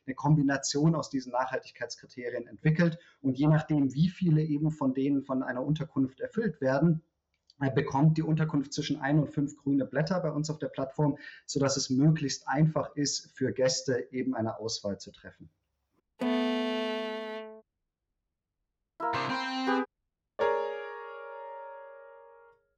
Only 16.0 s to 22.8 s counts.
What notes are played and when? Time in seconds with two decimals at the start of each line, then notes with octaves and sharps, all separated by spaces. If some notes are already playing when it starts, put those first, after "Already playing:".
16.21 A3 B3
19.00 A#3 E4
19.14 C3 D4 C5 D#6
19.30 C4 G5 B5
19.67 B3 G4 G#4
20.39 G#4 A#4 C#5 D5